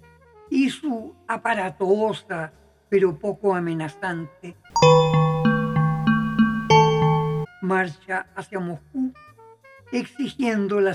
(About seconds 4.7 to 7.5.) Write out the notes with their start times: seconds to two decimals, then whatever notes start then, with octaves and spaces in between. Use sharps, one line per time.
4.76 A#5
4.82 D#3 B4 B5
5.14 D#3
5.45 A3
5.76 D#3
6.07 A3
6.39 A3
6.70 D#3 A4 A5
7.02 D#3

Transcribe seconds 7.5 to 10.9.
marcha hacia Moscú, exigiendo la